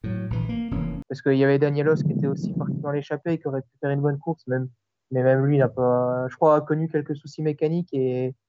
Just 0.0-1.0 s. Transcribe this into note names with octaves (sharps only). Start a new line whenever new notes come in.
A2 F#3
A#1 E3
A#3
F1 E3 A#3 C#4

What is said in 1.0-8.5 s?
Parce qu'il y avait Danielos qui était aussi parti dans l'échappée et qui aurait pu faire une bonne course, même. mais même lui, n'a pas, je crois, a connu quelques soucis mécaniques et